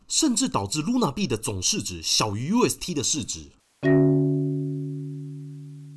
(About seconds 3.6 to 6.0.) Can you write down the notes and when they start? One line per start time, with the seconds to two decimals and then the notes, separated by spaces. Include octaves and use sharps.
3.83 D3 C#4 F#4 E5 A#6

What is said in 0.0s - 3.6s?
甚至导致 Luna 币的总市值小于 UST 的市值。